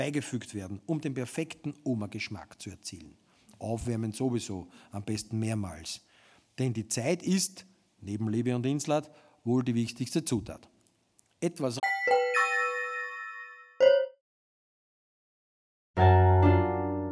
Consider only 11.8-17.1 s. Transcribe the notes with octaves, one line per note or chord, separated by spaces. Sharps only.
G5 B6
B4 G5
C#6 E6 A6 A#6 D#7
C5 C#5
F#2 A#4 F#5 G#5 A5
D4 F4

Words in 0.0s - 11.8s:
beigefügt werden, um den perfekten Oma-Geschmack zu erzielen. Aufwärmen sowieso, am besten mehrmals. Denn die Zeit ist, neben Liebe und Inslat, wohl die wichtigste Zutat. Etwas